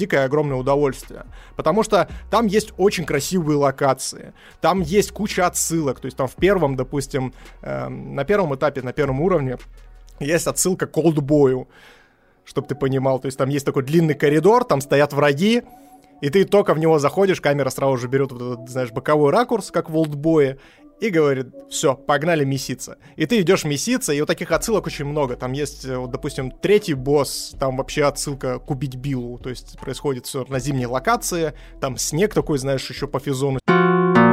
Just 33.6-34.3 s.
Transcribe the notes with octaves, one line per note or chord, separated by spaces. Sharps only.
F3 F#4
A#2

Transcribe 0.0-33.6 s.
дикое огромное удовольствие. Потому что там есть очень красивые локации, там есть куча отсылок, то есть там в первом, допустим, э, на первом этапе, на первом уровне есть отсылка к Олдбою, чтобы ты понимал. То есть там есть такой длинный коридор, там стоят враги, и ты только в него заходишь, камера сразу же берет вот этот, знаешь, боковой ракурс, как в олдбое, и говорит, все, погнали меситься. И ты идешь меситься, и вот таких отсылок очень много. Там есть, э, вот, допустим, третий босс, там вообще отсылка к убить Биллу, то есть происходит все на зимней локации, там снег такой, знаешь, еще по физону